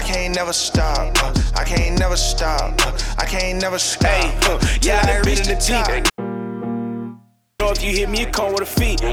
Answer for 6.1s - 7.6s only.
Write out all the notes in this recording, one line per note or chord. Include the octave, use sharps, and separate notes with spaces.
A#2 G3 A#3
A#2 G3 A#3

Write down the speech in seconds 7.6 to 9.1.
Know if you hit me, you come with a feet.